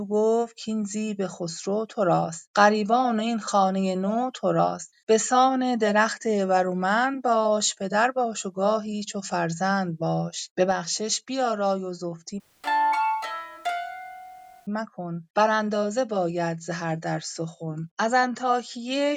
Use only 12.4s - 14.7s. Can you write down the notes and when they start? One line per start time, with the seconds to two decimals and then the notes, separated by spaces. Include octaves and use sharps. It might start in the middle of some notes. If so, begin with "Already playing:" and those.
12.64 D4 F4 A5
12.93 A5 C#6 F6
13.22 E4 D#5
13.65 F5 F#5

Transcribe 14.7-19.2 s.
مکن براندازه باید ز هر در سخن. از انطاکیه